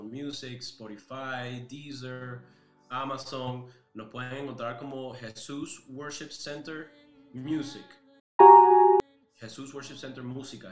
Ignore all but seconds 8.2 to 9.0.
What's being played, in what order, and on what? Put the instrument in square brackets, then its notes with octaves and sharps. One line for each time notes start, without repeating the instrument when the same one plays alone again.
[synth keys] F#4 G4 G#5 A#5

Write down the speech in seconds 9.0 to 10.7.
Jesús Worship Center Música,